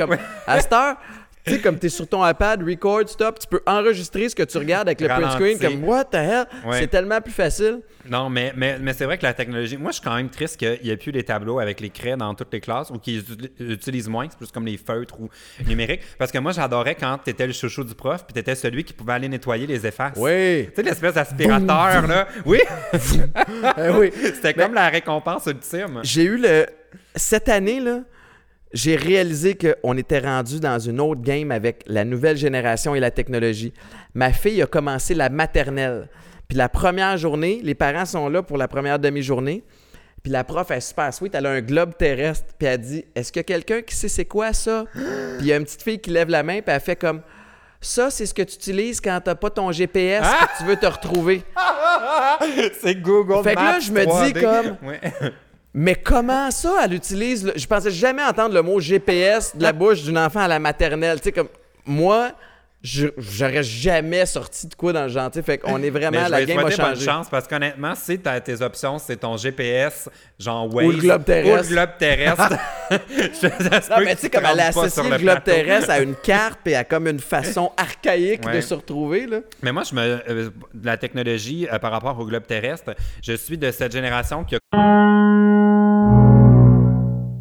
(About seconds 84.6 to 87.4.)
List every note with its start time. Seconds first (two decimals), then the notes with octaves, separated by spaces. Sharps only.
84.73 G#3
86.02 B1